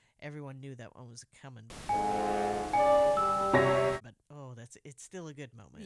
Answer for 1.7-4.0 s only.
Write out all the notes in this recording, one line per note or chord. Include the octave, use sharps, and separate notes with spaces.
F2 G#2 G#5
C#3 D5 G#5
G3 E6
C3 C#5 A#6